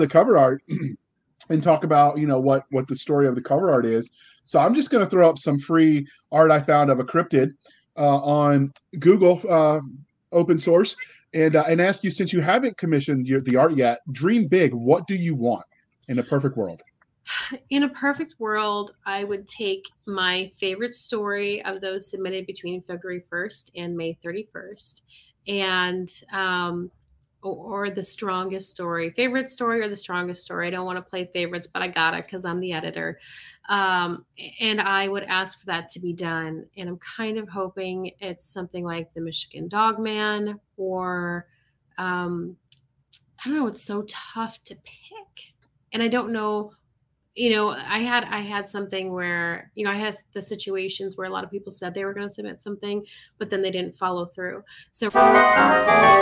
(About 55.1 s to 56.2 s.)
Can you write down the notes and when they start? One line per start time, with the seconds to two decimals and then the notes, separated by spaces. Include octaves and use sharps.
55.15 A3 B3 G4
55.34 D#5 F#5 C6
55.56 G#2 F#3 C#4 C5 F6
55.71 D#5
55.87 E2 A3 G#4 D6
56.02 G4 D5 C#6